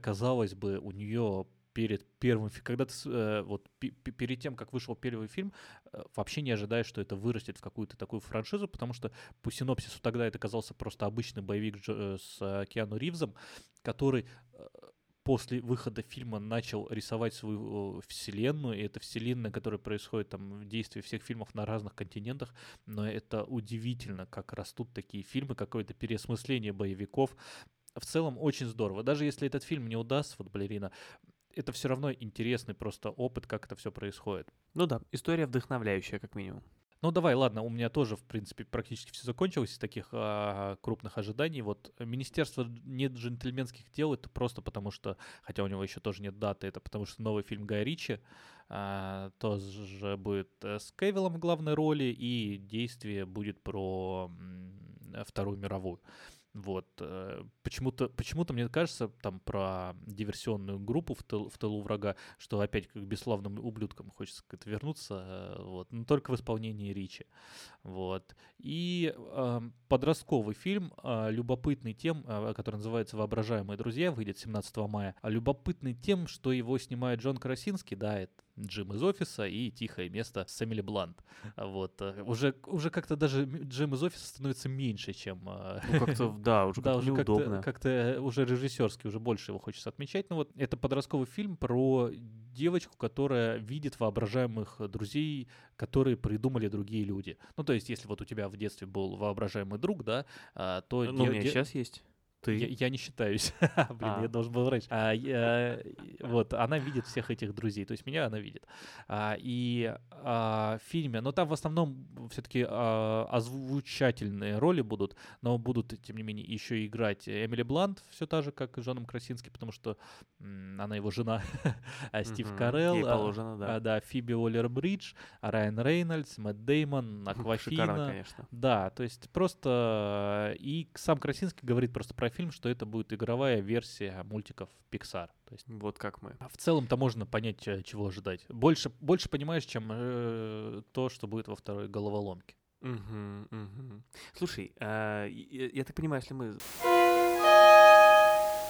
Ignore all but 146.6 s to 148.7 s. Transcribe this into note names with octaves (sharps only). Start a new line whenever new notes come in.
F4 B4
D#5 G#5